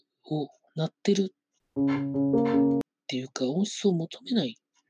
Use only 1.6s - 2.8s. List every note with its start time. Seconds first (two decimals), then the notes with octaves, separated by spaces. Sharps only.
1.76 C#3
1.96 C#3
2.14 C#3
2.33 A#3
2.53 C#3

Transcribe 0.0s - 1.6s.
を鳴ってるっ